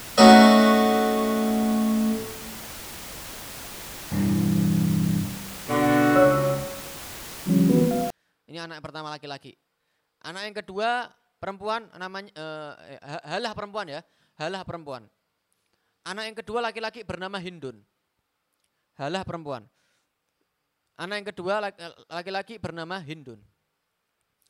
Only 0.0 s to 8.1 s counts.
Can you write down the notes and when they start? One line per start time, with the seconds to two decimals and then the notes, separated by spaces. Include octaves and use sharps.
0.18 A3 C#4 D#4 F#4
4.11 E1 G2 E3
5.69 B2 D3 F#4
6.16 C#2 C#5 E6
7.45 D2 D3 F3 G3 C#4
7.69 E3 G#3 A#3 B3 F#4 B4
7.91 F5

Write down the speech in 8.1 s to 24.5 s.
Ini anak pertama laki-laki. Anak yang kedua perempuan namanya uh, Halah perempuan ya. Halah perempuan. Anak yang kedua laki-laki bernama Hindun. Halah perempuan. Anak yang kedua laki-laki bernama Hindun.